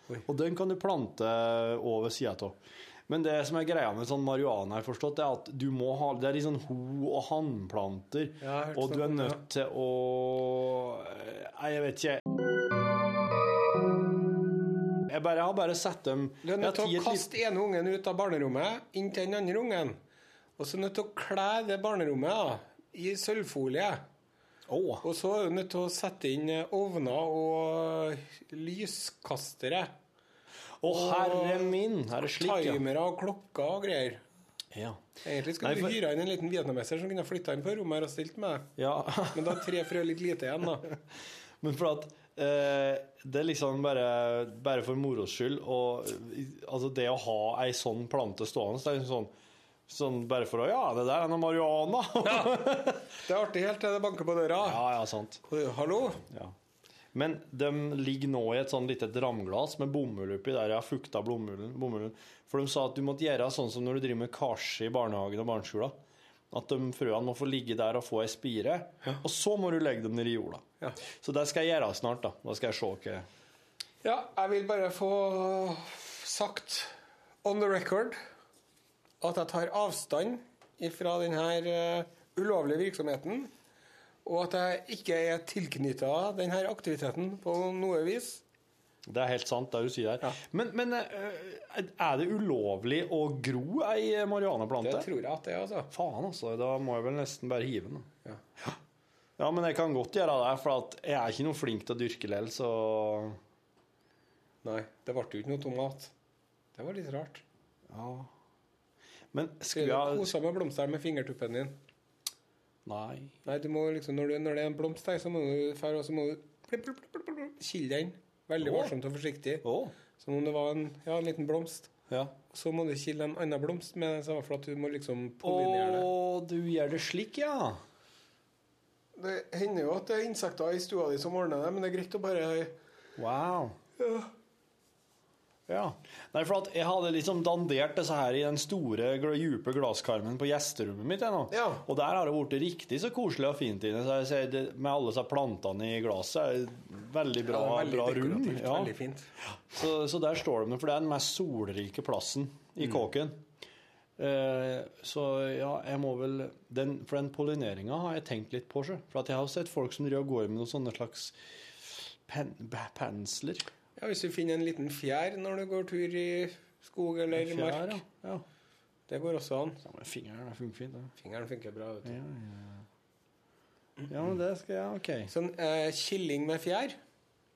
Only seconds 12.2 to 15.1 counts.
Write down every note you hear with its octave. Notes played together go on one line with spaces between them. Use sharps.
E3 G3 C4
F#4 B4 F#6
A#2 G3 D5 A5 C6 D6
A#4 C#5 D#5 B5 D6 D#6
E3 F#3 F#4